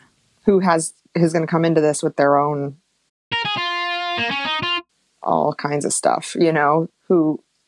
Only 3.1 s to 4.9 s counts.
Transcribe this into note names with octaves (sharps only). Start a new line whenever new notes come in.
A#4
G#4
F4
A#3
C#4
D#4
F4